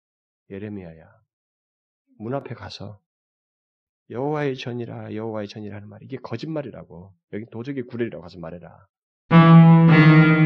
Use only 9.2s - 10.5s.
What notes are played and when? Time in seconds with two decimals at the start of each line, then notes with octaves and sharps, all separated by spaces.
9.31 E3
9.89 D#3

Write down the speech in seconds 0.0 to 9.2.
예레미야야 문 앞에 가서 여호와의 전이라 여호와의 전이라 하는 말이 이게 거짓말이라고 여기 도적의 구레이라고 가서 말해라